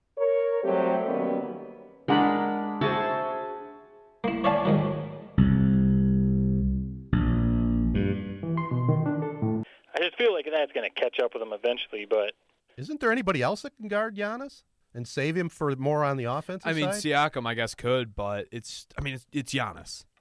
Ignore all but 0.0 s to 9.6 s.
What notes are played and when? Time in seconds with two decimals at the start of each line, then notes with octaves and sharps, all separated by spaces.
0.17 A#4 C#5
0.64 F#3 G3 A3 C4 G4
1.06 D#3 F#3 G3 A#3 B3 C#4
2.08 G#3 D4 A#4 F#5 A#5 B5
2.81 F#4 G#4 C5 E5 A5
4.24 A#3 E4
4.44 C#5 D5 E5 F5 G#5 A5
4.65 G#2 D#3 F#3
5.38 C2
7.12 A#1
7.94 G2
8.43 E3
8.57 C6
8.71 B2
8.89 D#3
9.06 D4
9.22 A4
9.42 A2